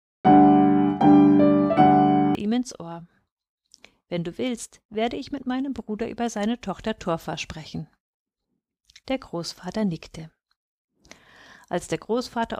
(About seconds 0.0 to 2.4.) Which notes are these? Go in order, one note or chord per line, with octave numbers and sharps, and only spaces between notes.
D2 D3 G3 D4 F#5
D2 D3 G3 D4 G5
D5
E5
D2 D3 G3 D4 F#5